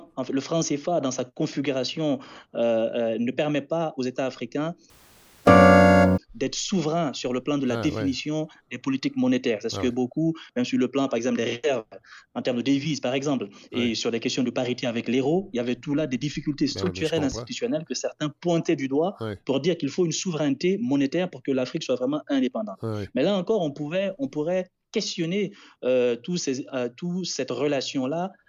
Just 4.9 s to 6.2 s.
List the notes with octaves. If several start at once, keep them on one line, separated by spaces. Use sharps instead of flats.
F#2 B3 D4 C#5 D5 F5